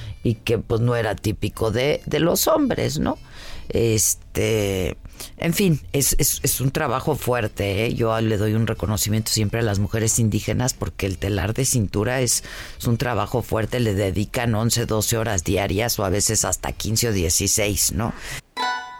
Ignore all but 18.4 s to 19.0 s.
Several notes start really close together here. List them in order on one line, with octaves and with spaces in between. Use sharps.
B5 A5 F#5